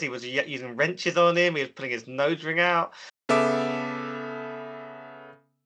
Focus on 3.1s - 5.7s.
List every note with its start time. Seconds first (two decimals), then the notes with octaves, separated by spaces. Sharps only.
3.29 C#3 B3 A4 E5 D6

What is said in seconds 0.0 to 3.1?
He was using wrenches on him. He was putting his nose ring out.